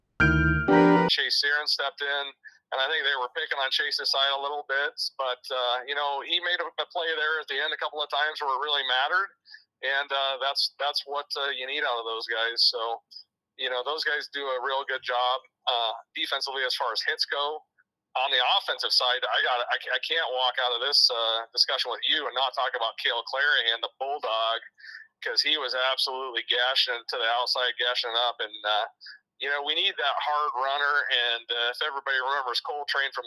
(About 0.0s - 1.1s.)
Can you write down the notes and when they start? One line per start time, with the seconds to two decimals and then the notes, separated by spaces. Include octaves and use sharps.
0.20 D2 D#3 E4 F6 G6 D7
0.68 F3 B3 D4 G4 A#4 B4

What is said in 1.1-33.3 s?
Chase Searon stepped in. And I think they were picking on Chase's side a little bit, but uh, you know he made a, a, play there at the end a couple of times where it really mattered, and uh, that's that's what uh, you need out of those guys. So, you know those guys do a real good job. uh, defensively as far as hits go. On the offensive side, I got I, I can't walk out of this uh, discussion with you and not talk about Cale Clarion, the bulldog, because he was absolutely gashing to the outside, gashing up, and uh, you know, we need that hard runner. And uh, if everybody remembers Coltrane from